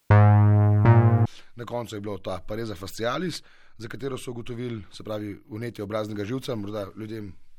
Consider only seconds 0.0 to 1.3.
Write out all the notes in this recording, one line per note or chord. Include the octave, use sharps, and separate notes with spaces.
G#2
A#2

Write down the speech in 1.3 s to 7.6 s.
Na koncu je bilo ta pareza fascialis, za katero so ugotovili, se pravi, vnetje obraznega živca, morda ljudem